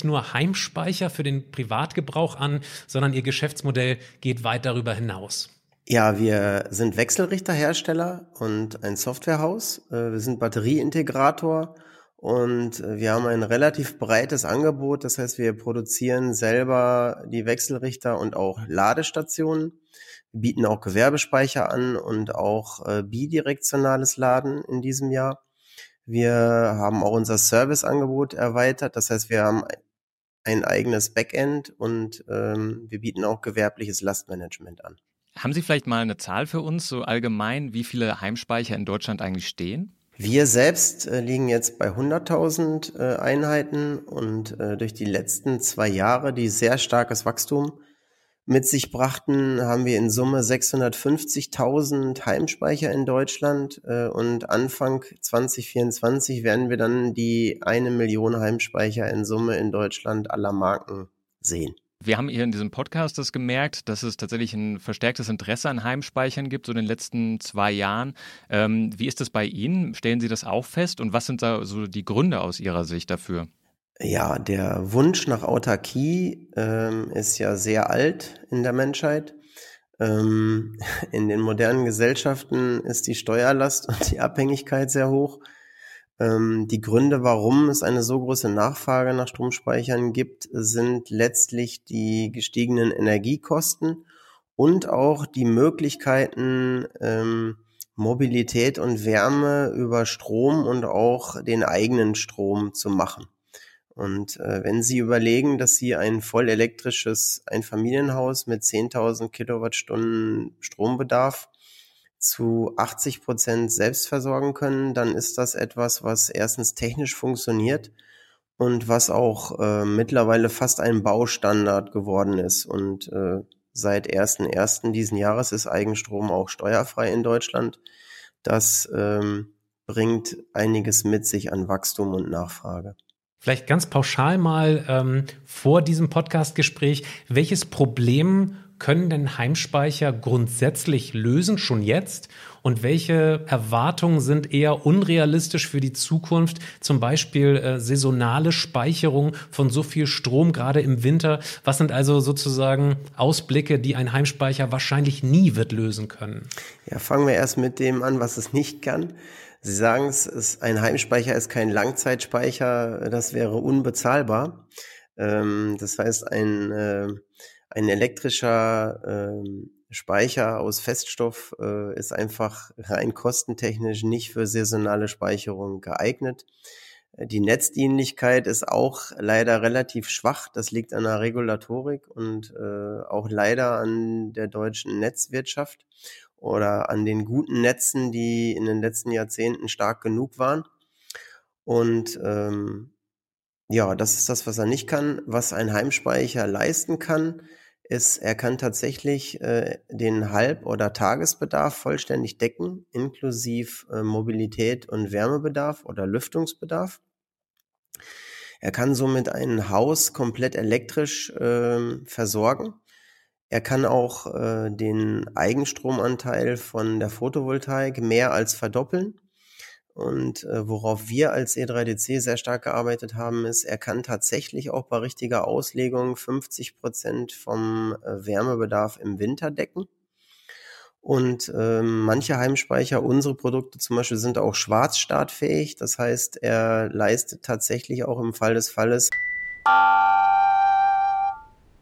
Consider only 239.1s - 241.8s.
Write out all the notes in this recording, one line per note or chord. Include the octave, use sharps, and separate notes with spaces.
B6
G5 A5 D6 F6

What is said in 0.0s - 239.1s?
nur Heimspeicher für den Privatgebrauch an, sondern Ihr Geschäftsmodell geht weit darüber hinaus. Ja, wir sind Wechselrichterhersteller und ein Softwarehaus. Äh, wir sind Batterieintegrator und äh, wir haben ein relativ breites Angebot. Das heißt, wir produzieren selber die Wechselrichter und auch Ladestationen. Wir bieten auch Gewerbespeicher an und auch äh, bidirektionales Laden in diesem Jahr. Wir haben auch unser Serviceangebot erweitert. Das heißt, wir haben ein eigenes Backend und ähm, wir bieten auch gewerbliches Lastmanagement an. Haben Sie vielleicht mal eine Zahl für uns, so allgemein, wie viele Heimspeicher in Deutschland eigentlich stehen? Wir selbst äh, liegen jetzt bei 100.000 äh, Einheiten und äh, durch die letzten zwei Jahre, die sehr starkes Wachstum mit sich brachten, haben wir in Summe 650.000 Heimspeicher in Deutschland äh, und Anfang 2024 werden wir dann die eine Million Heimspeicher in Summe in Deutschland aller Marken sehen. Wir haben hier in diesem Podcast das gemerkt, dass es tatsächlich ein verstärktes Interesse an Heimspeichern gibt, so in den letzten zwei Jahren. Ähm, wie ist das bei Ihnen? Stellen Sie das auch fest? Und was sind da so die Gründe aus Ihrer Sicht dafür? Ja, der Wunsch nach Autarkie ähm, ist ja sehr alt in der Menschheit. Ähm, in den modernen Gesellschaften ist die Steuerlast und die Abhängigkeit sehr hoch. Ähm, die Gründe, warum es eine so große Nachfrage nach Stromspeichern gibt, sind letztlich die gestiegenen Energiekosten und auch die Möglichkeiten, ähm, Mobilität und Wärme über Strom und auch den eigenen Strom zu machen. Und äh, wenn Sie überlegen, dass Sie ein voll elektrisches Einfamilienhaus mit 10.000 Kilowattstunden Strombedarf zu 80 Prozent selbst versorgen können, dann ist das etwas, was erstens technisch funktioniert und was auch äh, mittlerweile fast ein Baustandard geworden ist. Und äh, seit 1.1. diesen Jahres ist Eigenstrom auch steuerfrei in Deutschland. Das ähm, bringt einiges mit sich an Wachstum und Nachfrage. Vielleicht ganz pauschal mal ähm, vor diesem Podcastgespräch, welches Problem können denn Heimspeicher grundsätzlich lösen, schon jetzt? Und welche Erwartungen sind eher unrealistisch für die Zukunft? Zum Beispiel äh, saisonale Speicherung von so viel Strom, gerade im Winter. Was sind also sozusagen Ausblicke, die ein Heimspeicher wahrscheinlich nie wird lösen können? Ja, fangen wir erst mit dem an, was es nicht kann. Sie sagen es, ein Heimspeicher ist kein Langzeitspeicher, das wäre unbezahlbar. Ähm, das heißt, ein äh, ein elektrischer ähm, Speicher aus Feststoff äh, ist einfach rein kostentechnisch nicht für saisonale Speicherung geeignet. Die Netzdienlichkeit ist auch leider relativ schwach. Das liegt an der Regulatorik und äh, auch leider an der deutschen Netzwirtschaft oder an den guten Netzen, die in den letzten Jahrzehnten stark genug waren. Und ähm, ja, das ist das, was er nicht kann. Was ein Heimspeicher leisten kann, ist, er kann tatsächlich äh, den Halb- oder Tagesbedarf vollständig decken, inklusive äh, Mobilität und Wärmebedarf oder Lüftungsbedarf. Er kann somit ein Haus komplett elektrisch äh, versorgen. Er kann auch äh, den Eigenstromanteil von der Photovoltaik mehr als verdoppeln. Und äh, worauf wir als E3DC sehr stark gearbeitet haben, ist, er kann tatsächlich auch bei richtiger Auslegung 50 Prozent vom äh, Wärmebedarf im Winter decken. Und ähm, manche Heimspeicher, unsere Produkte zum Beispiel, sind auch schwarzstartfähig. Das heißt, er leistet tatsächlich auch im Fall des Falles